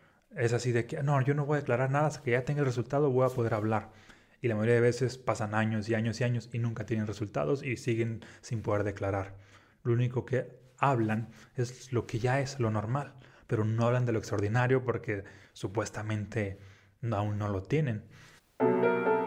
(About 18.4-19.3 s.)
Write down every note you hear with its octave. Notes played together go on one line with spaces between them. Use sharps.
C2 B2 F#3 A4
A#4
A4